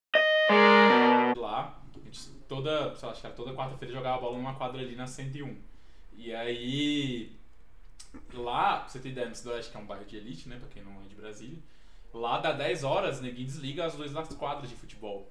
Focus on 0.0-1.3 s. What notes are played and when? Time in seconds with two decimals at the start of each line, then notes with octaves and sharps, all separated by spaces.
0.15 D#5
0.49 G#3 A#4 D5
0.90 B2